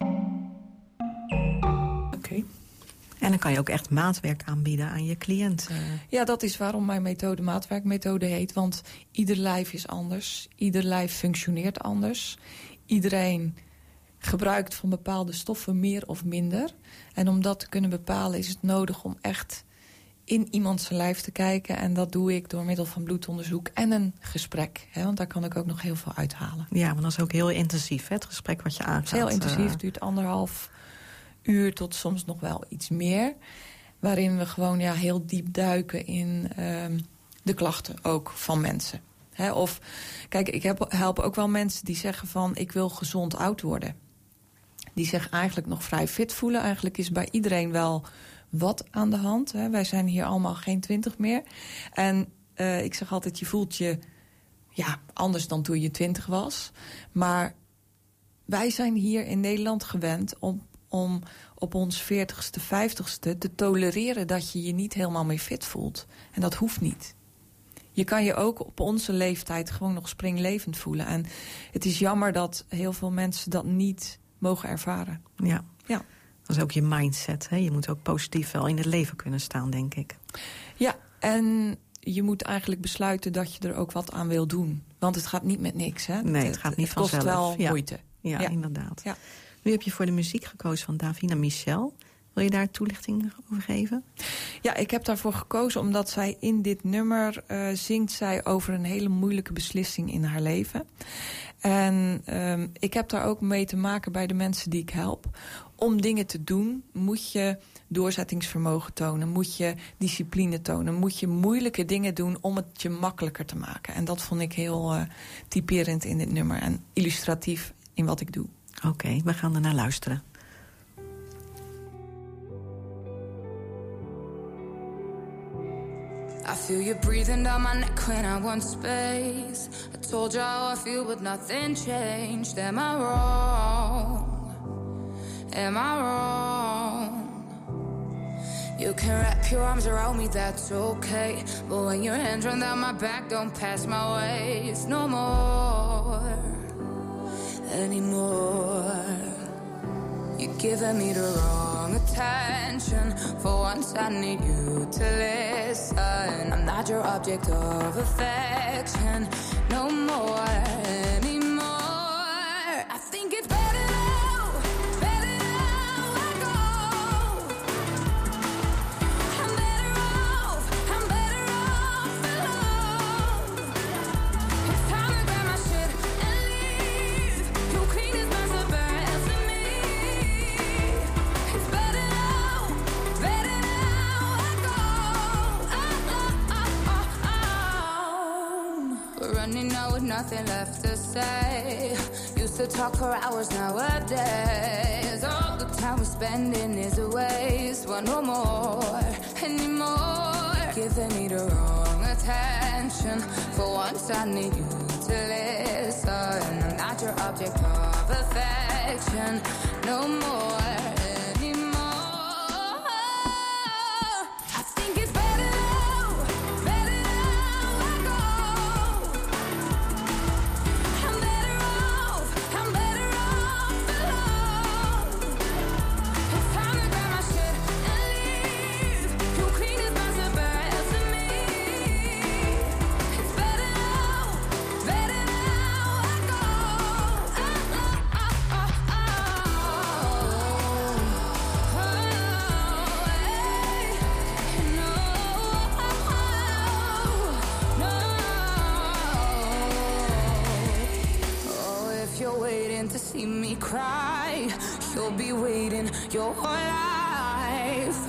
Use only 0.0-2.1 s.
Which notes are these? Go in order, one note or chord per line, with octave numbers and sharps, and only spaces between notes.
F#3 G#3 C4
A#3
G#1 D#3 F#3 D#7 E7
C2 D3 F#4 G5 D6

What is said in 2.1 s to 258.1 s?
Oké. Okay. En dan kan je ook echt maatwerk aanbieden aan je cliënt. Ja, dat is waarom mijn methode maatwerkmethode heet. Want ieder lijf is anders. Ieder lijf functioneert anders. Iedereen gebruikt van bepaalde stoffen meer of minder. En om dat te kunnen bepalen is het nodig om echt in iemands lijf te kijken. En dat doe ik door middel van bloedonderzoek en een gesprek. Hè, want daar kan ik ook nog heel veel uithalen. Ja, maar dat is ook heel intensief, hè, het gesprek wat je aangaat. Heel intensief, uh... duurt anderhalf uur tot soms nog wel iets meer. Waarin we gewoon ja, heel diep duiken in uh, de klachten ook van mensen. Of, kijk, ik heb, help ook wel mensen die zeggen van... ik wil gezond oud worden. Die zich eigenlijk nog vrij fit voelen. Eigenlijk is bij iedereen wel wat aan de hand. Hè. Wij zijn hier allemaal geen twintig meer. En uh, ik zeg altijd, je voelt je ja, anders dan toen je twintig was. Maar wij zijn hier in Nederland gewend om, om op ons veertigste, vijftigste te tolereren... dat je je niet helemaal meer fit voelt. En dat hoeft niet je kan je ook op onze leeftijd gewoon nog springlevend voelen. En het is jammer dat heel veel mensen dat niet mogen ervaren. Ja. ja. Dat is ook je mindset. Hè? Je moet ook positief wel in het leven kunnen staan, denk ik. Ja, en je moet eigenlijk besluiten dat je er ook wat aan wil doen. Want het gaat niet met niks. Hè? Nee, het gaat niet het kost vanzelf. wel ja. moeite. Ja, ja. inderdaad. Ja. Nu heb je voor de muziek gekozen van Davina Michel. Wil je daar toelichting over geven? Ja, ik heb daarvoor gekozen omdat zij in dit nummer uh, zingt zij over een hele moeilijke beslissing in haar leven. En um, ik heb daar ook mee te maken bij de mensen die ik help. Om dingen te doen moet je doorzettingsvermogen tonen. Moet je discipline tonen. Moet je moeilijke dingen doen om het je makkelijker te maken. En dat vond ik heel uh, typerend in dit nummer. En illustratief in wat ik doe. Oké, okay, we gaan er naar luisteren. I feel you breathing down my neck when I want space. I told you how I feel, but nothing changed. Am I wrong? Am I wrong? You can wrap your arms around me, that's okay. But when your hands run down my back, don't pass my ways no more. Anymore. You're giving me the wrong attention. For once, I need you to listen. I'm not your object of affection no more anymore. I think it's better nothing left to say. Used to talk for hours nowadays. All the time we're spending is a waste. Want no more anymore. Giving me the wrong attention. For once, I need you to listen. I'm not your object of affection no more life.